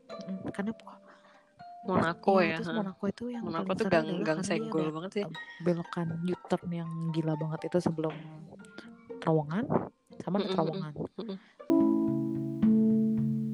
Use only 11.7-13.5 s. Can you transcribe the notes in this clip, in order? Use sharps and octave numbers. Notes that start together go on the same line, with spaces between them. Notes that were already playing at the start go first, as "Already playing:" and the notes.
Already playing: C#4 E4
A3
C#3
C#3
A3
C#3
C#3